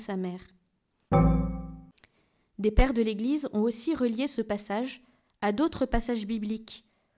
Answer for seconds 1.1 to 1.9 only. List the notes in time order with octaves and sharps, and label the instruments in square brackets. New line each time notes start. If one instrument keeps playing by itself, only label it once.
[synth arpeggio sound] A1 E3 F#3 C4 D6 C#7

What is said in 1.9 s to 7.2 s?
Des pères de l'Église ont aussi relié ce passage à d'autres passages bibliques.